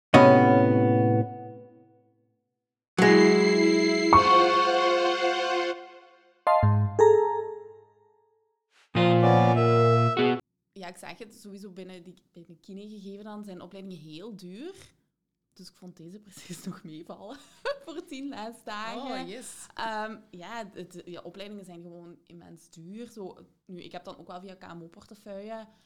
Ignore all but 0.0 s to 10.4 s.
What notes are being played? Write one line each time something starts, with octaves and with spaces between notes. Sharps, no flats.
A2 C3 B3 C#4 F#4 D#5
F#3 G#3 E4 C7
F4 C5 F#5 C#6
D#5 F5 A5 C6
G#2
G#4 A4 A#5
A#2 F3 F4 D#6
B3 C#4 D5
A#4 E5
B3 F#4 G#4